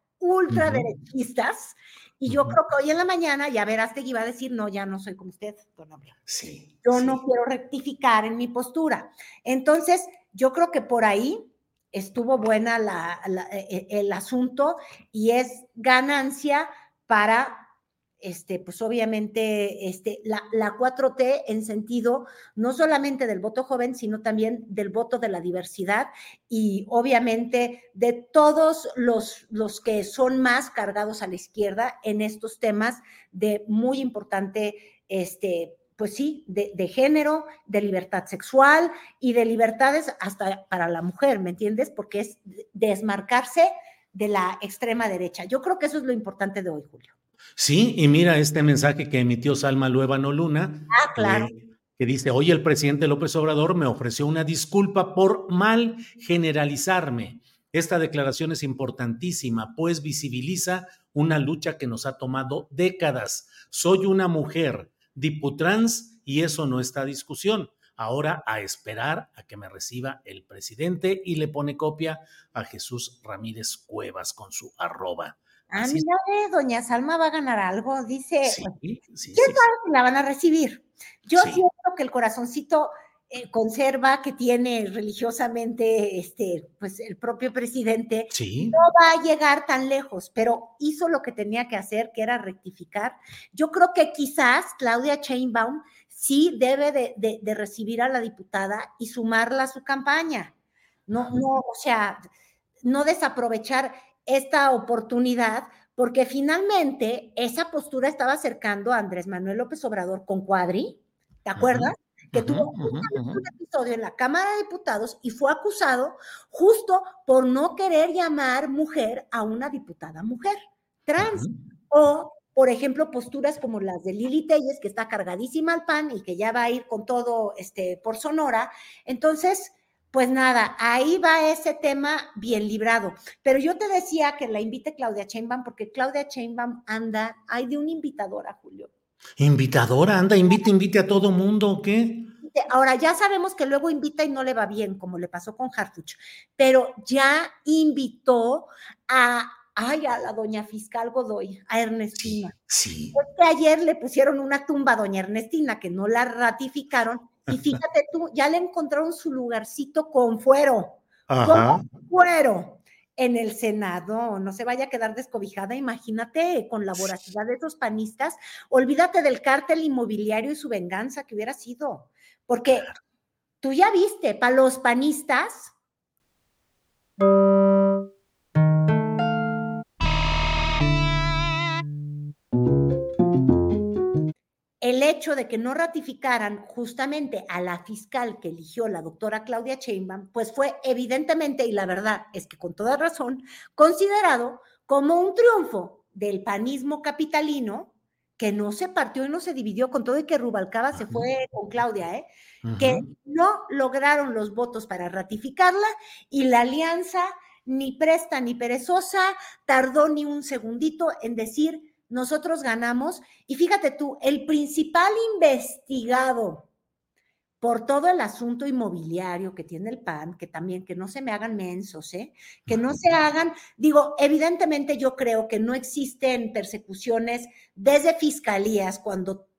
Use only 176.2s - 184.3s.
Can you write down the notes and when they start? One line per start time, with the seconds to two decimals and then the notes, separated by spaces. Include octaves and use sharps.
177.21 G3 G4 D5 D#6
178.55 D#3
178.88 A3
179.19 F5
180.01 D#1 D#2 D#4 E4
180.81 D3 E4
182.53 B2
182.66 C#2
182.90 C5
183.19 F3
183.34 C3
183.49 F2
183.71 G#3
183.96 F#4
184.14 D#3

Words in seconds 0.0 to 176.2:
ultra derechistas. Y yo creo que hoy en la mañana ya verás que iba a decir, no, ya no soy como usted, don Sí. Yo no quiero rectificar en mi postura. Entonces, yo creo que por ahí estuvo buena e, e, el asunto y es ganancia para este, pues obviamente este, la, la 4T en sentido no solamente del voto joven, sino también del voto de la diversidad y obviamente de todos los, los que son más cargados a la izquierda en estos temas de muy importante, este, pues sí, de, de, género, de libertad sexual y de libertades hasta para la mujer, ¿me entiendes? Porque es desmarcarse de la extrema derecha. Yo creo que eso es lo importante de hoy, Julio. Sí, y mira este mensaje que emitió Salma Luevano Luna. Ah, claro. Eh, que dice, hoy el presidente López Obrador me ofreció una disculpa por mal generalizarme. Esta declaración es importantísima, pues visibiliza una lucha que nos ha tomado décadas. Soy una mujer, diputrans, y eso no está a discusión. Ahora a esperar a que me reciba el presidente y le pone copia a Jesús Ramírez Cuevas con su arroba. Ah, mira, doña Salma va a ganar algo, dice. Sí, sí, ¿Quién sabe si la van a recibir? Yo siento que el corazoncito eh, conserva que tiene religiosamente este, pues el propio presidente, no va a llegar tan lejos, pero hizo lo que tenía que hacer, que era rectificar. Yo creo que quizás Claudia Chainbaum sí debe de, de, de recibir a la diputada y sumarla a su campaña. No, no, o sea, no desaprovechar esta oportunidad porque finalmente esa postura estaba acercando a Andrés Manuel López Obrador con Cuadri, ¿te acuerdas? que tuvo un episodio en la Cámara de Diputados y fue acusado justo por no querer llamar mujer a una diputada mujer trans. O, por ejemplo, posturas como las de Lili Telles, que está cargadísima al pan y que ya va a ir con todo este, por Sonora. Entonces, pues nada, ahí va ese tema bien librado. Pero yo te decía que la invite Claudia Chainbaum, porque Claudia Chainbaum anda, hay de una invitadora, Julio. Invitadora, anda, invite, invite a todo mundo, ¿qué? Ahora ya sabemos que luego invita y no le va bien, como le pasó con Harfuch, pero ya invitó a, ay, a la doña fiscal Godoy, a Ernestina. Sí. Porque ayer le pusieron una tumba a doña Ernestina que no la ratificaron y fíjate tú, ya le encontraron su lugarcito con fuero. Con fuero en el Senado, no se vaya a quedar descobijada, imagínate con la voracidad de esos panistas, olvídate del cártel inmobiliario y su venganza que hubiera sido, porque tú ya viste, para los panistas,